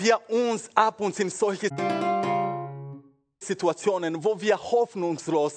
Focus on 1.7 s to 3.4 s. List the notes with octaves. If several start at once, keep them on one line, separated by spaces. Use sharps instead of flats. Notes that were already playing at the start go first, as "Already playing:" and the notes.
Already playing: C#3
G3 F4
E4
F4
C#3 F4